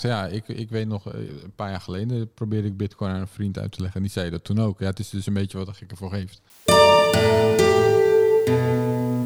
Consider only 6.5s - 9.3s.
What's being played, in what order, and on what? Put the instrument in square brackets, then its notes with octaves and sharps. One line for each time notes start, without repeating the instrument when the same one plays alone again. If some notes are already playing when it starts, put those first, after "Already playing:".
[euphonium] A4 [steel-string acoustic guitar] D5 A#5
[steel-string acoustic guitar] A2
G4
B2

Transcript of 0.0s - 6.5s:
Ja, ik, ik weet nog, eh, een paar jaar geleden probeerde ik Bitcoin aan een vriend uit te leggen. En die zei dat toen ook. Ja, het is dus een beetje wat de gek ervoor geeft.